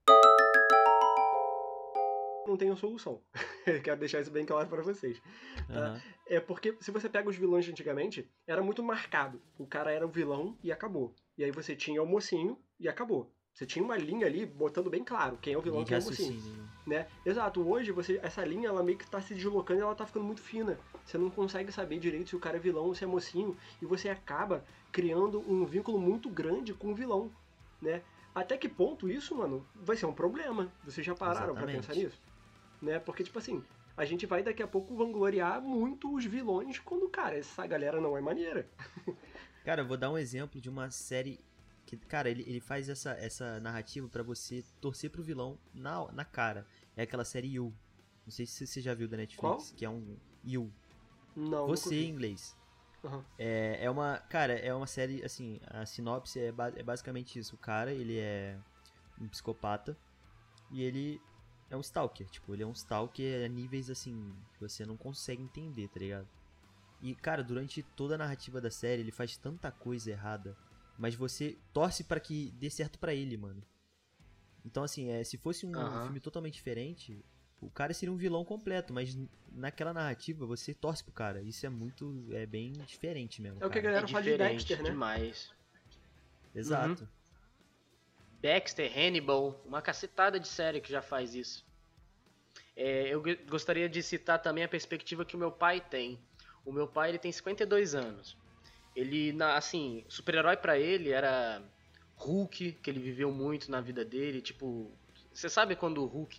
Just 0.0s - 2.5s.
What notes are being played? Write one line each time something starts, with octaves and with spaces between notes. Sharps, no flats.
A4 C#5 E5 G5 D#6
E6
A6
G#6
A4 C#5 E5 G5 E6
A#5
B5
G5
G#4 C5 F5
G#4 C5 F5 G5